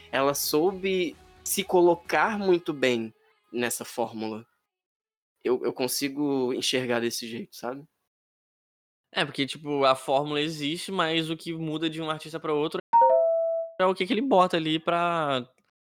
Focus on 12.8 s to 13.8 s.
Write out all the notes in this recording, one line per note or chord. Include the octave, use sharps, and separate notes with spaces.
A#5
C5
E5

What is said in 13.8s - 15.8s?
é o que, que ele bota ali pra